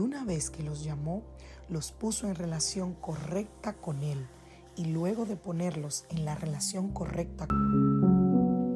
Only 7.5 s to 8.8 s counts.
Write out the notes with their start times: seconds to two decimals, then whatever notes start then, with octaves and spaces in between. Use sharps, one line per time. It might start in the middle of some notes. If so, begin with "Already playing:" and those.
Already playing: C#2 E6
7.73 C#3
8.02 F#3
8.32 B3